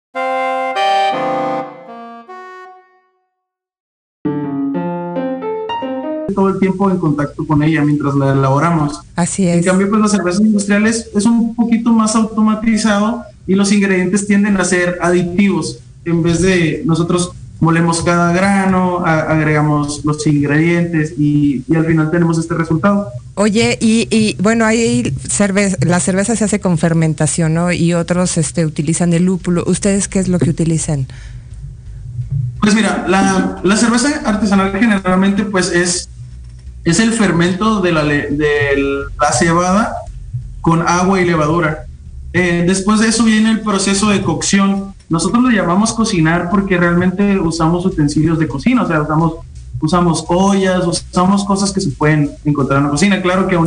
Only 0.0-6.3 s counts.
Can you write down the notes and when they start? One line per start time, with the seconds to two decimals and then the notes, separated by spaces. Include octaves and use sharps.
0.15 C4 C5 F5
0.76 G4 D5 D#5 G5 D#6 G6
1.12 D3 F3 A3 B3 C4 D4
1.87 A#3
2.28 F#4
4.25 D3
4.43 C#3
4.74 F3
5.16 C4
5.42 A4
5.69 A#5
5.82 C4
6.03 D#4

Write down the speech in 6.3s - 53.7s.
todo el tiempo en contacto con ella mientras la elaboramos. Así es. En cambio, pues la cerveza industrial es, es un poquito más automatizado y los ingredientes tienden a ser aditivos en vez de nosotros molemos cada grano, agregamos los ingredientes y, al final tenemos este resultado. Oye, y, bueno, ahí cerveza, la cerveza se hace con fermentación, ¿no? Y otros este, utilizan el lúpulo. ¿Ustedes qué es lo que utilizan? Pues mira, la, cerveza artesanal generalmente pues es, es el fermento de la, de la cebada con agua y levadura. Eh, después de eso viene el proceso de cocción nosotros le llamamos cocinar porque realmente usamos utensilios de cocina, o sea, usamos, usamos ollas, usamos cosas que se pueden encontrar en la cocina, claro que a un